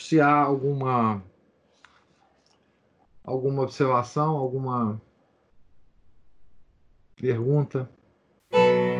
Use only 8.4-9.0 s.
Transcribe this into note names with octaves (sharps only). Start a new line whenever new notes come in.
B2 F#3 A4 B4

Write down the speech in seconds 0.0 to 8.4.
se há alguma alguma observação, alguma pergunta